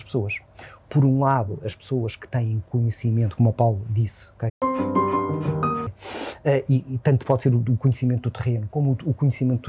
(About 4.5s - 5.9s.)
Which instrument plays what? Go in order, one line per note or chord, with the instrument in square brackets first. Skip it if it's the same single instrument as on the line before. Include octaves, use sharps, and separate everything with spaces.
[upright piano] C4 [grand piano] C6
[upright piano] G2
[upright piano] G3 [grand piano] C6
[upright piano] G2 [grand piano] C6
[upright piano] D#3
D#2
[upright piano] A#3 [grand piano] D#6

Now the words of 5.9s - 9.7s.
Uh, e, e, tanto pode ser o, o, conhecimento do terreno como o, o, conhecimento